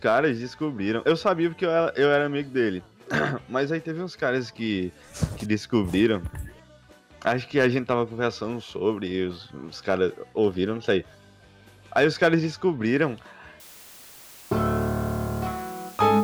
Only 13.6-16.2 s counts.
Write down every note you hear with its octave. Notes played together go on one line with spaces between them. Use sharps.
D1 E2 A3 A4
E3 F#3 F#4
G#2 G#3 C#4 A4 G#5 D#6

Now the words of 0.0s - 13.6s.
caras descobriram. Eu sabia porque eu era, eu era amigo dele. Mas aí teve uns caras que, que descobriram. Acho que a gente tava conversando sobre, e os, os caras ouviram, não sei. Aí os caras descobriram